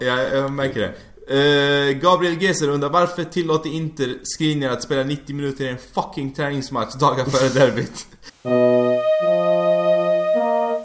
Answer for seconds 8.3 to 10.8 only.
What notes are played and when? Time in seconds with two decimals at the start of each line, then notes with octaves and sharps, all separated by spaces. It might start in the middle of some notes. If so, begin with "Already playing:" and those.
8.45 B2 D#5
9.22 F3
10.35 A#3